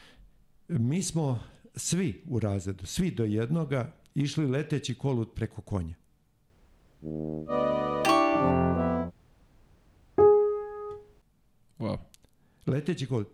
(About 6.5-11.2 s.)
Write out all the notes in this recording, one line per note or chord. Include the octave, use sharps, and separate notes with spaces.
D#2
D2 B3 D5 D#5
D4 E4 G4 A5 C#6
F2 C3
B3 E4
G#4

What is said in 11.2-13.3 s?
Wow. Leteći kolut.